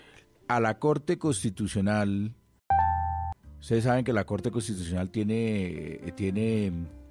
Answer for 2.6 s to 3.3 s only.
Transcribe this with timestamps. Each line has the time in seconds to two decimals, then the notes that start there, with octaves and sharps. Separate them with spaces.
2.70 E2 G5
2.79 A5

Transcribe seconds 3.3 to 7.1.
ustedes saben que la Corte Constitucional tiene, tiene